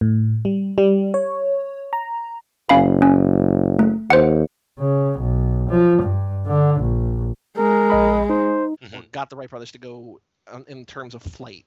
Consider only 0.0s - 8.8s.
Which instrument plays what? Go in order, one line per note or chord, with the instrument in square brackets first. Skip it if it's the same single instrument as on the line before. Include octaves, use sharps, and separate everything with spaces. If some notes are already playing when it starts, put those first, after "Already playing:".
[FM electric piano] A2
G3
G3
C#5
A#5
[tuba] F#1 [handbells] C#4 F5 B5
[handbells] C#4
A3
[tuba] D#2 [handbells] C5 F#5
[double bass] C#3
B1
F3
G2
D3
A#1
[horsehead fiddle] G#3 [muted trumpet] A#4
[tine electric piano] A#1 D#5 B5
[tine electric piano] D#4 [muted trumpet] C5